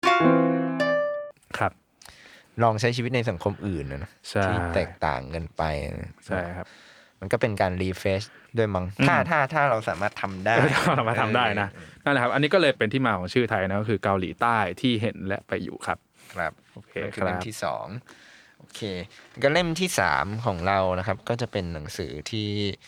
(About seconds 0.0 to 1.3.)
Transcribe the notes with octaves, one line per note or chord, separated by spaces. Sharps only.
F4 F#4 F5
E3 C4
D5